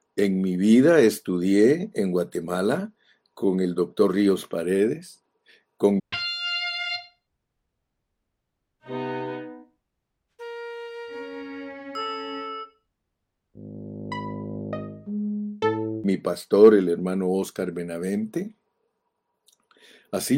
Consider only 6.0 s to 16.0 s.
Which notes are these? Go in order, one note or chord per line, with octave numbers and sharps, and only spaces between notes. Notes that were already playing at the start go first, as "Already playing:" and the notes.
F5
C3 B3 D#4
A#4
C#4
A4 E6
G#1
B5
D#5
G#3
A2 A4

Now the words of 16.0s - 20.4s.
mi pastor, el hermano Oscar Benavente. Así